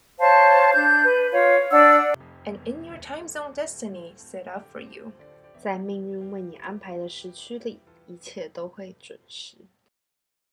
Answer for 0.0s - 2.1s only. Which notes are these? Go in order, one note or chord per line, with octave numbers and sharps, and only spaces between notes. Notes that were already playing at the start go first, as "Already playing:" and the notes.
C5 C#5 F5 A5
D4 G6
B4
F4 C#5 F5
D4 D5 F#5 E6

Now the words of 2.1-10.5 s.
and in your time zone destiny set up for you. 在命运为你安排的时区里，一切都会准时。